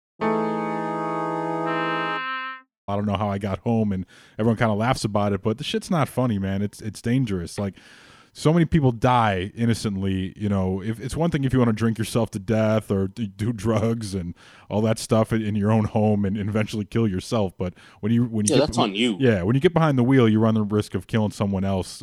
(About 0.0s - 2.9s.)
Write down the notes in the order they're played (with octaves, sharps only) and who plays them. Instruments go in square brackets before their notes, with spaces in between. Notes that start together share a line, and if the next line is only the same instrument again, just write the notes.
[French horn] E3 [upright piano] A3 [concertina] D#4 G#4
[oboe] C4